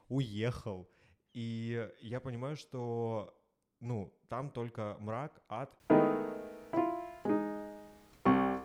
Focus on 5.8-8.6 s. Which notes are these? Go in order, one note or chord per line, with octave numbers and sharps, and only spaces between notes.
D#3 G#3 A3 B3 D#4 E4
E4 F4
G#3 D#4
C2 G3 C#6